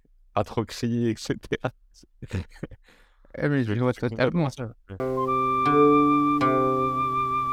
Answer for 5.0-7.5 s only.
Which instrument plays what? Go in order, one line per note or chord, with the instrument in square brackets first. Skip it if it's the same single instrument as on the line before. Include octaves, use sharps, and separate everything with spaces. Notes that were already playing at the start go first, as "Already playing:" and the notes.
Already playing: [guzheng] C3
[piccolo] C6
D6
[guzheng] D3
[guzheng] C3 [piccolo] D6